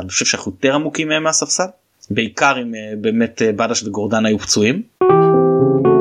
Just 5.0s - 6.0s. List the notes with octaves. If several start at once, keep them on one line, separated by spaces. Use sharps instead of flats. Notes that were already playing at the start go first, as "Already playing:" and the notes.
F#4
E3 G4
C4
C#3
A3 F#4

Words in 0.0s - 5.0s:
אני חושב שאנחנו יותר עמוקים מהם מהספסל. בעיקר אם אה, באמת אה, בדש וגורדן היו פצועים